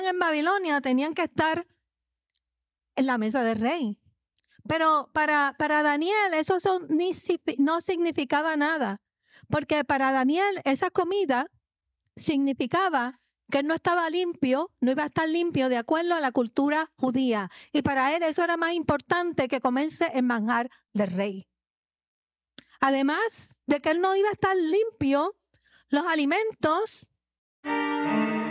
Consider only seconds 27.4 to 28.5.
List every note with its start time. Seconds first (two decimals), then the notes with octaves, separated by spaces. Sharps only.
27.64 D4 G4 A#4
28.02 D#3 A3